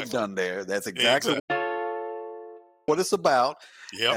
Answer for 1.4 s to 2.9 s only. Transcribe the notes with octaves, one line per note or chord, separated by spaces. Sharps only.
F4 A4 C#5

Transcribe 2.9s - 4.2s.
what it's about. Yep.